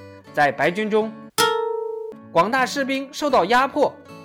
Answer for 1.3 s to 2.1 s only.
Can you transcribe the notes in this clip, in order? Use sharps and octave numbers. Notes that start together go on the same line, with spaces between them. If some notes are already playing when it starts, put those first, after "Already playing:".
A4 A#4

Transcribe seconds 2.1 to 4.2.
广大士兵受到压迫，